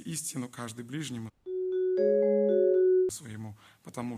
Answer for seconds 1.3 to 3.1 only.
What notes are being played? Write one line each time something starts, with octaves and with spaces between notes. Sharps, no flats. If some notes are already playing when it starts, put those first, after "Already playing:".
F#4
F#4
G#3 G#4 C#5
G#3
F#4
F#4